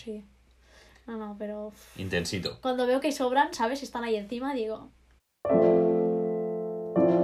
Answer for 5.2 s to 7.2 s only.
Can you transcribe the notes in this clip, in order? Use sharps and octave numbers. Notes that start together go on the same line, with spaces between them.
D5
F3 A3 C4 E5
F3 C4 E4 D5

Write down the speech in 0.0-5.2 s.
Sí. No, no, pero Intensito. cuando veo que sobran, ¿sabes? Están ahí encima, digo,